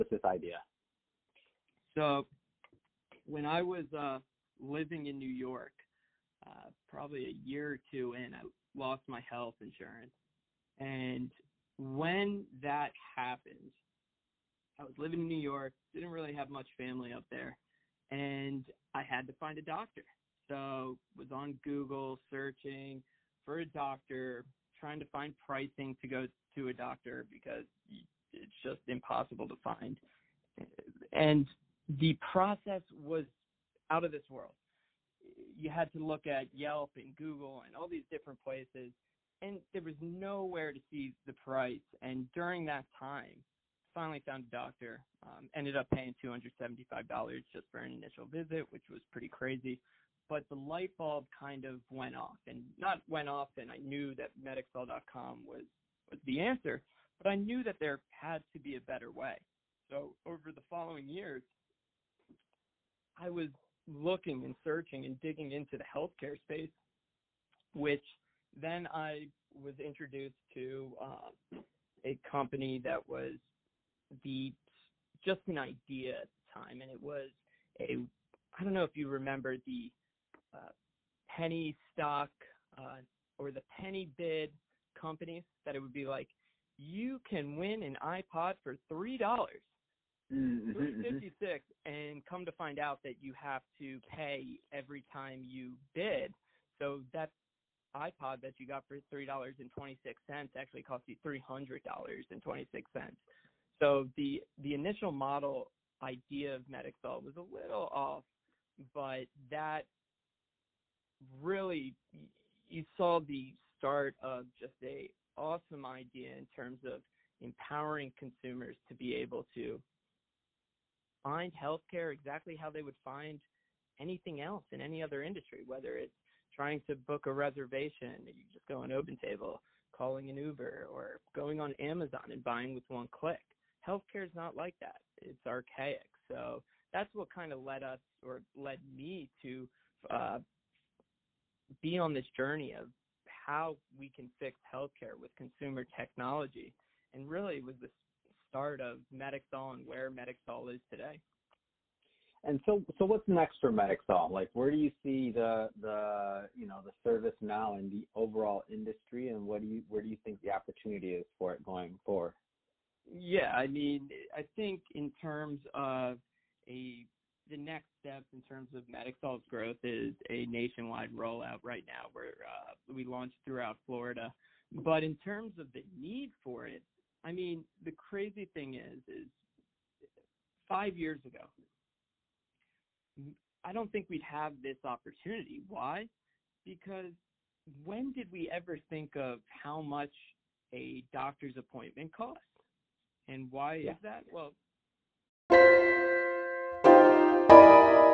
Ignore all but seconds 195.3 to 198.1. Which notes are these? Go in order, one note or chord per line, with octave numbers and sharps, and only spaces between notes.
F4 C5 B6
D#4 F4 G4 C5
E4 A#4 D5 D#5 G#5 B5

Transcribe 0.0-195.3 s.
with this idea? So, when I was uh, living in New York, uh, probably a year or two in, I lost my health insurance. And when that happened, I was living in New York, didn't really have much family up there, and I had to find a doctor. So was on Google searching for a doctor, trying to find pricing to go to a doctor because it's just impossible to find. And the process was out of this world. You had to look at Yelp and Google and all these different places, and there was nowhere to see the price. And during that time, finally found a doctor. Um, ended up paying $275 just for an initial visit, which was pretty crazy. But the light bulb kind of went off, and not went off, and I knew that Medixall.com was was the answer but I knew that there had to be a better way. So over the following years, I was looking and searching and digging into the healthcare space, which then I was introduced to uh, a company that was the just an idea at the time, and it was a I don't know if you remember the uh, penny stock uh, or the penny bid companies that it would be like you can win an iPod for three dollars. Mm-hmm, mm-hmm. 56 and come to find out that you have to pay every time you bid. So that iPod that you got for $3.26 actually cost you $300.26. So the the initial model idea of Medixall was a little off, but that really you saw the start of just a awesome idea in terms of empowering consumers to be able to find healthcare exactly how they would find anything else in any other industry, whether it's trying to book a reservation, you just go on OpenTable, calling an Uber, or going on Amazon and buying with one click. Healthcare is not like that. It's archaic. So that's what kind of led us or led me to uh, be on this journey of how we can fix healthcare with consumer technology. And really was the start of Medixall and where Medixall is today. And so, so what's next for Medixall? Like, where do you see the the you know the service now in the overall industry, and what do you where do you think the opportunity is for it going forward? Yeah, I mean, I think in terms of a the next steps in terms of Medixall's growth is a nationwide rollout right now where uh, we launched throughout Florida. But in terms of the need for it, I mean, the crazy thing is, is five years ago, I don't think we'd have this opportunity. Why? Because when did we ever think of how much a doctor's appointment costs? And why yeah. is that? Well,